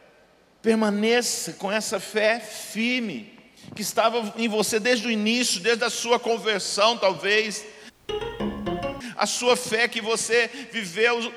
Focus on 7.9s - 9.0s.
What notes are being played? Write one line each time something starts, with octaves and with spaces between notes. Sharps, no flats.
G#4
A#4
C#2
F3
C#4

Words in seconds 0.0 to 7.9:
permaneça com essa fé firme, que estava em você desde o início, desde a sua conversão, talvez,